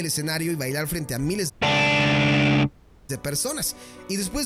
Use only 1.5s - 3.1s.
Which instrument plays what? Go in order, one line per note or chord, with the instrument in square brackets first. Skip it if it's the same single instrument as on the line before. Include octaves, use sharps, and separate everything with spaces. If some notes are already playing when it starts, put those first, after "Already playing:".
[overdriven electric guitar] C#2 D4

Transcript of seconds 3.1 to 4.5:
de personas. Y después